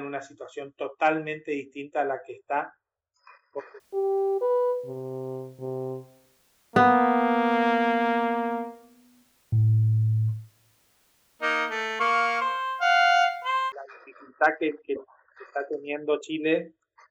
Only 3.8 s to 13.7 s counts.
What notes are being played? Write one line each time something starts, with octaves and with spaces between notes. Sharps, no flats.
G4
B4
C3
C3
A#3 B3
A2
A#3 D#4
A3
A#3 F5 C#6
C5
F5 F#5
C5